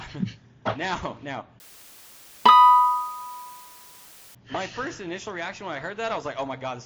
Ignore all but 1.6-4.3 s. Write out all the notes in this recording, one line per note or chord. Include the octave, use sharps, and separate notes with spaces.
B5 D#6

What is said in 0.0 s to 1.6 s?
Uh, now, now,